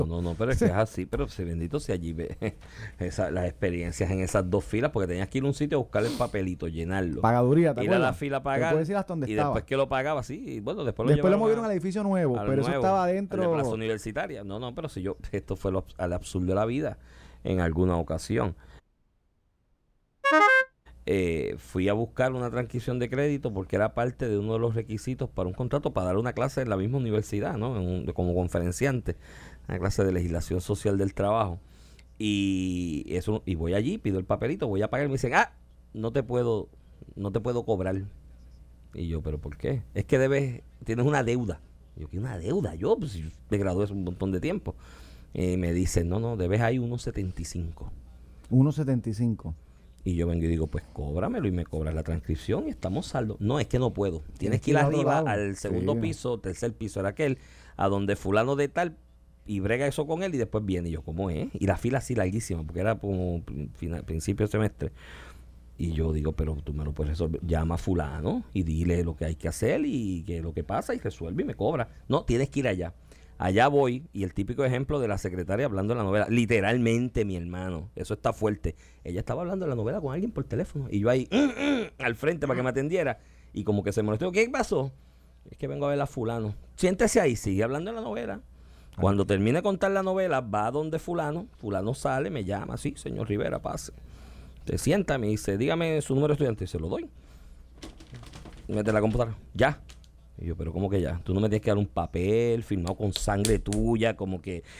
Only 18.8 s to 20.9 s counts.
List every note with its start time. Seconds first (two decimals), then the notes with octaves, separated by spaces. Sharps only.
20.25 C#5
20.32 D#4
20.40 G#4
20.47 C5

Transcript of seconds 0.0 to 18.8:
No, no, no, pero es que es así, pero si bendito si allí ve esa- las experiencias en esas dos filas, porque tenías que ir a un sitio a buscar el papelito, llenarlo. Pagaduría, ¿te ir a la fila a pagar. decir hasta dónde y estaba. después que lo pagaba, sí, y bueno, después lo Después lo movieron a- al edificio nuevo, al pero eso estaba al de. Plaza Universitaria. No, no, pero si yo, esto fue lo, al absurdo de la vida en alguna ocasión.